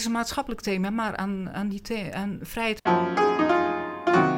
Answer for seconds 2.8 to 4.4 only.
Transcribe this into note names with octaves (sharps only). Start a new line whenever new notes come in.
F#2 F3
G#4
D#4
F4
F4
C3 D#3 F#3 F#4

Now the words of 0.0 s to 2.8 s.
is een maatschappelijk thema, maar aan, aan, die the aan vrijheid